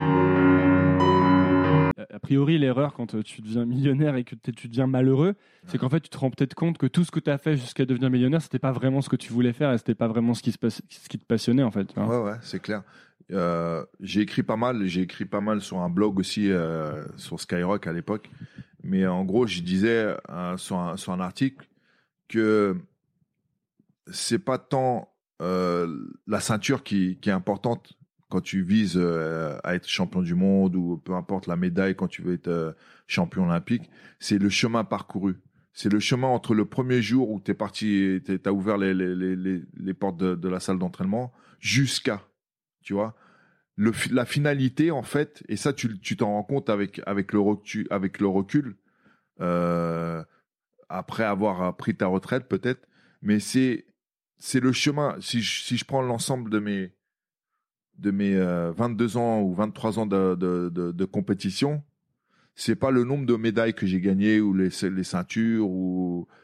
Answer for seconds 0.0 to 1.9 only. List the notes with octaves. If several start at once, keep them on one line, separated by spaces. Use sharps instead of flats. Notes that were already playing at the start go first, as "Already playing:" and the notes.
Already playing: F#2 D#3 A#5
F#3
F#2
F#2
D#3
F#3 B5
F#2
F#2
D#3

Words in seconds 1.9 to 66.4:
a priori, l'erreur quand tu deviens millionnaire et que tu deviens malheureux, c'est qu'en fait, tu te rends peut-être compte que tout ce que tu as fait jusqu'à devenir millionnaire, c'était pas vraiment ce que tu voulais faire et c'était pas vraiment ce qui, se ce qui te passionnait, en fait. Ouais, ouais, c'est clair. Euh, j'ai écrit pas mal, j'ai écrit pas mal sur un blog aussi, euh, sur Skyrock à l'époque. Mais en gros, je disais euh, sur, un, sur un article que c'est pas tant la ceinture qui, qui est importante quand tu vises euh, à être champion du monde ou peu importe la médaille quand tu veux être euh, champion olympique, c'est le chemin parcouru. C'est le chemin entre le premier jour où tu es parti, tu as ouvert les, les, les, les portes de, de, la salle d'entraînement jusqu'à, tu vois. Le, la finalité, en fait, et ça, tu t'en rends compte avec, avec, le, recul, avec le recul, euh, après avoir pris ta retraite peut-être, mais c'est c'est le chemin. Si je, si je prends l'ensemble de mes de mes 22 euh, ans ou 23 ans de, de, de, de compétition, c'est pas le nombre de médailles que j'ai gagnées ou les, ceintures ou